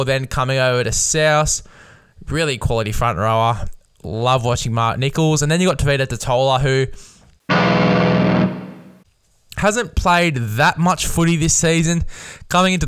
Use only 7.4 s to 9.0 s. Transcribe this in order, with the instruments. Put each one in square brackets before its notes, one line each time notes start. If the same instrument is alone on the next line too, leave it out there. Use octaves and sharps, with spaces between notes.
[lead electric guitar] B1 E2